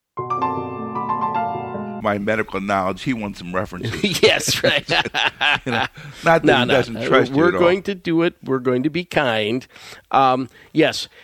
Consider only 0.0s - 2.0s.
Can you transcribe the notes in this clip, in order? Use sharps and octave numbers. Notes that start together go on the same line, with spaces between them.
B2 C6
D6
C4 A5 C6
B2
A3
B2 B5 D6
A5 C6
A3
A5 C6
A3 F5 A5
B2
G#3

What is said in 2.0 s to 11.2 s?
my medical knowledge, he wants some references. yes, right. You know, not that no, he no. doesn't trust you We're at all. going to do it. We're going to be kind. Um, yes,